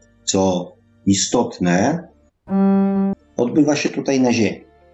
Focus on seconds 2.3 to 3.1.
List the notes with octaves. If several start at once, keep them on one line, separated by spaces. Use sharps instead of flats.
G3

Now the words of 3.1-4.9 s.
odbywa się tutaj na Ziemi.